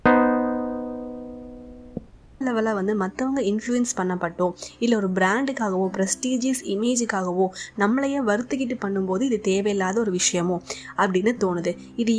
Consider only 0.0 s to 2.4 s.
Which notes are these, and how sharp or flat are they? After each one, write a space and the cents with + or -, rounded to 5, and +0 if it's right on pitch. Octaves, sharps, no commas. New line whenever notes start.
B3 +0 D#4 +0 C5 -10